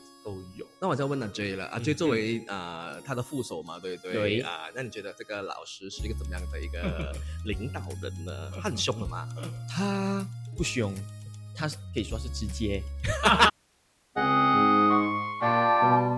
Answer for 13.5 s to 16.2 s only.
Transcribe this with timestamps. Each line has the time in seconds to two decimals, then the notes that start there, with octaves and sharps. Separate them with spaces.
14.16 C#2 C4 G#4 D#5 F#5
14.54 G#2
14.90 C6 C#6
15.42 A#2 F4 G4 D5 G5 A5
15.82 B2 G3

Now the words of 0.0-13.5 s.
都有。那我就问阿 J 了，阿 J 作为啊他的副手嘛，对不对？对啊，那你觉得这个老师是一个怎么样的一个领导人呢？他很凶的吗？他不凶，他可以说是直接。